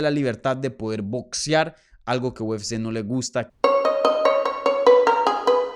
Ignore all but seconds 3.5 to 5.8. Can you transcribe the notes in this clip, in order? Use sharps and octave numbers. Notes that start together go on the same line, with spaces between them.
C#5
D#5
D#5
C#5
C#5
C#5
B4
A#4
G#4
B4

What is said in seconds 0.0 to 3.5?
la libertad de poder boxear, algo que UFC no le gusta